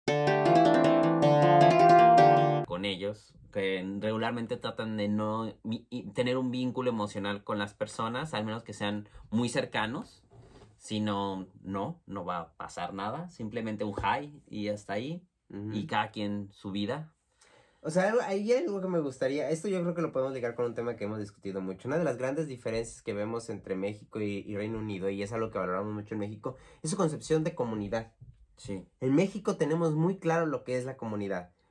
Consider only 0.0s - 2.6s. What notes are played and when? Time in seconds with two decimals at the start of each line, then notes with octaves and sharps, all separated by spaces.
0.08 D3 A4
0.27 A3 G4
0.45 E3 F4
0.55 E4
0.65 A3 D4
0.74 C4
0.84 E3 D4
1.03 E3
1.22 D3
1.42 F3
1.61 E3 E4
1.71 F4
1.79 E3 G4
1.89 F4
1.99 A#3
2.17 D3 G4
2.37 D3